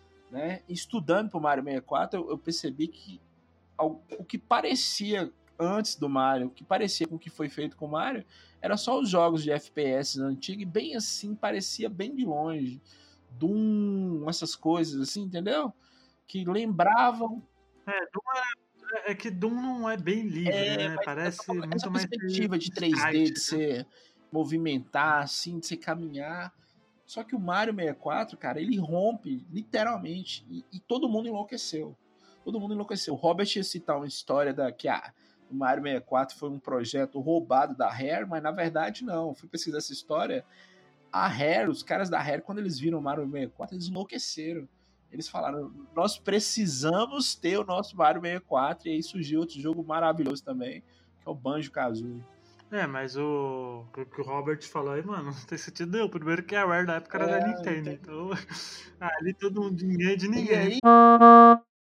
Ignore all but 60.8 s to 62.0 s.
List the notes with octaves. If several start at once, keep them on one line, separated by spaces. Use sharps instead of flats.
A#3
A#3